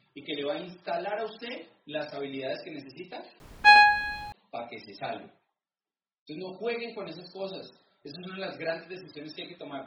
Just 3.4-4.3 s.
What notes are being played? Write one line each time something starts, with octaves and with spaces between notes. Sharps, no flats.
G#5